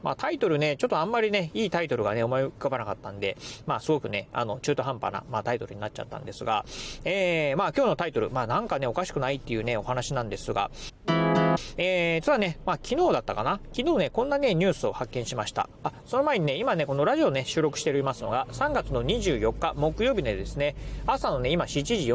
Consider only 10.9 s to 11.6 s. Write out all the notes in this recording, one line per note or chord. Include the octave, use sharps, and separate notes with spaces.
E3 G#3 C4 E4 F4 G#4
E3 E4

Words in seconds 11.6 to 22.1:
えー、実はね、まあ昨日だったかな？昨日ね、こんなね、ニュースを発見しました。あ、その前にね、今ね、このラジオね、収録しておりますのが、3月の24日木曜日でですね、朝のね、今7時